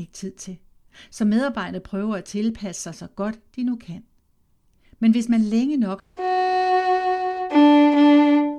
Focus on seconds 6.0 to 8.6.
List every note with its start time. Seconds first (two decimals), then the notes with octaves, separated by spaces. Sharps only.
6.21 F#4
7.52 D4
7.96 D4